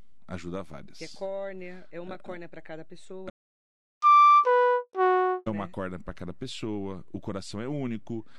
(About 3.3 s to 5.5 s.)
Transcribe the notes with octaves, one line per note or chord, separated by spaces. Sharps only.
D6
B4
F#4